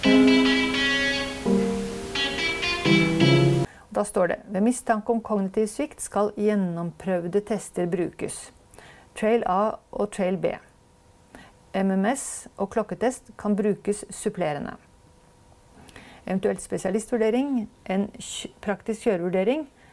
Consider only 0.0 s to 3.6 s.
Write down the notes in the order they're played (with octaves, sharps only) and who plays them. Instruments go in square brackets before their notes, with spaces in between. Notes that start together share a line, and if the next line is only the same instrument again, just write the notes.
[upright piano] G#3 C4 [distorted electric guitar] E4
[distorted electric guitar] E4
C#4
E4
C#4
[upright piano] G3 A#3
[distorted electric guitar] C#4
E4
F4
[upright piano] E3 G3 [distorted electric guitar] E4
[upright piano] C#3 F3 [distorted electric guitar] E4